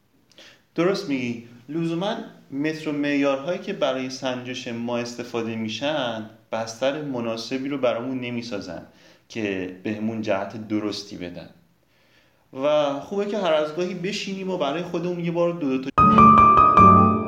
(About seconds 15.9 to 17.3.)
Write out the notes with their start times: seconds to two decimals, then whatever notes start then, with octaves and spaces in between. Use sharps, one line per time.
15.98 G2 D3 F#3 A3 D#6
16.18 D6
16.38 D6
16.57 D#6
16.77 G2 F#3 A3 D4 G4 D6